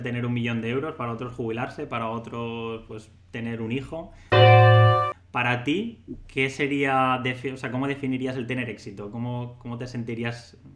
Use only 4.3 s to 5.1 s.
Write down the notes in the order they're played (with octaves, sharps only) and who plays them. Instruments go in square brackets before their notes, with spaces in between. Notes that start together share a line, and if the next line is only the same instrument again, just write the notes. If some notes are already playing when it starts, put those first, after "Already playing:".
[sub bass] A2 [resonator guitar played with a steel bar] F#4 C5 [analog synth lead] D5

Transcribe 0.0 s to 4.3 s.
tener un millón de euros, para otros jubilarse, para otros pues tener un hijo.